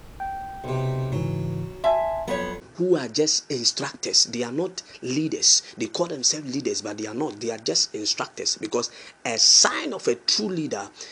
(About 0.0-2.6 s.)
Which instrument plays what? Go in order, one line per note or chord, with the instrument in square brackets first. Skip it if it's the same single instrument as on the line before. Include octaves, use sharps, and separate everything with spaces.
[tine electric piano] G5
[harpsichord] B1 C3
[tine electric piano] G#2 C#3 E3 [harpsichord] F#3
[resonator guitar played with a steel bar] E5 [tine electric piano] G#5 A5 C6
[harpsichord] F2 A#5 [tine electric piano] F#3 [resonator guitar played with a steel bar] B3 C#5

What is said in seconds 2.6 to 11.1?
who are just instructors. They are not leaders. They call themselves leaders, but they are not. They are just instructors because a sign of a true leader